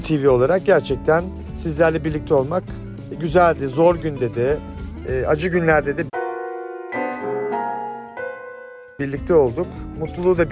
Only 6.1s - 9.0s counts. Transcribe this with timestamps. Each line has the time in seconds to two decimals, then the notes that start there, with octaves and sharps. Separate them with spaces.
6.13 F4 F#4 A#4 B4 F#5
6.92 B3 D4 C5 A5 B6
7.20 C2 G#3
7.51 A#3 F5 G#5 A#5
8.17 B4 C5